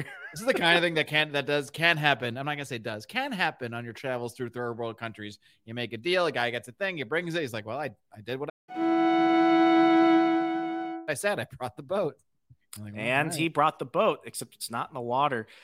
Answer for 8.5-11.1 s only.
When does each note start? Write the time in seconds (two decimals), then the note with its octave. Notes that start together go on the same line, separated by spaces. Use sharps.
8.74 E4 F#5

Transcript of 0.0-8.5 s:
this is the kind of thing that can that does can happen i'm not gonna say does can happen on your travels through third world countries you make a deal a guy gets a thing he brings it he's like well i, I did what